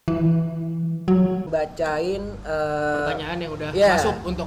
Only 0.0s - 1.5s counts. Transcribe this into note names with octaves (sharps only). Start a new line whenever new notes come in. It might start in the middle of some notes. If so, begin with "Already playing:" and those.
E3
F#3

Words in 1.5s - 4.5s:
bacain eh, Pertanyaan yang udah Iya. masuk untuk